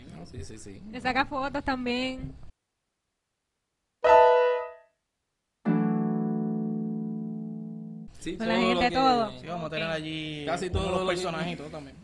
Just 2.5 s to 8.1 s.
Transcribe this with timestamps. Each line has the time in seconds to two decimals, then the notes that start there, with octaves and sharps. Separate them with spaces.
4.04 B4 D#5 E5 A5
5.65 E3 F#3 A3 D4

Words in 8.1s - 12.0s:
Sí, Con la todo lo gente, que- todo. Sí, vamos a tener allí Casi todos todo los lo que- personajes y todo también.